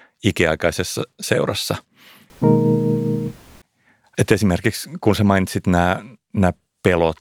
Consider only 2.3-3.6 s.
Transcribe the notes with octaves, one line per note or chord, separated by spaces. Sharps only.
B2 D#3 G#3 A#3 D#4 A#4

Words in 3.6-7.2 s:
Et esimerkiksi kun sä mainitsit nämä, nämä pelot